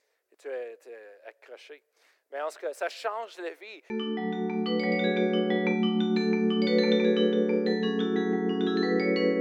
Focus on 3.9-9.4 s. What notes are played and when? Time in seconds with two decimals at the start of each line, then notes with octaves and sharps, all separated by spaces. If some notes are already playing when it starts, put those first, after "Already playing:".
Already playing: A3 F#4 A4
4.00 D4
4.17 F#3
4.33 F#4
4.50 A3
4.66 D4 B4
4.80 C#5
4.83 F#3
4.92 C#5
4.99 F#4 G#4
5.16 A3 F#4
5.33 D4
5.50 F#3
5.67 A3
5.83 D4
6.00 F#4
6.16 A3 A4
6.33 A3
6.50 D4
6.62 C#5
6.67 F#4 B4
6.79 A3 A4
6.92 F#4
7.00 A3 G#4
7.16 D4 G#4
7.33 F#4
7.49 A3
7.66 F#3 A4
7.83 C#4 G#4
7.99 E4 F#4
8.16 F#3 G#4
8.33 F#3
8.49 C#4
8.61 F#4
8.67 E4 G#4
8.77 A4
8.83 F#3 B4
9.00 F#3 C#5
9.16 C#4 B4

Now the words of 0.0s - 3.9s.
et tu es, accroché. Mais en ce cas, ça change la vie.